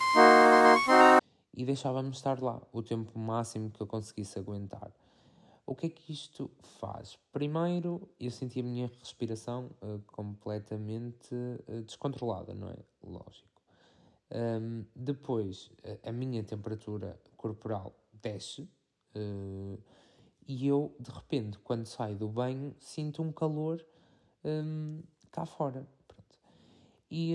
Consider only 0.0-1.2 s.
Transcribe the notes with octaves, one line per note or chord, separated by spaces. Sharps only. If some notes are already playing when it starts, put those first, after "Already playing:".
Already playing: C6
A#3 D#4 F#4
C6
C6
C#6
C4 D#4 F#4 C6
A#5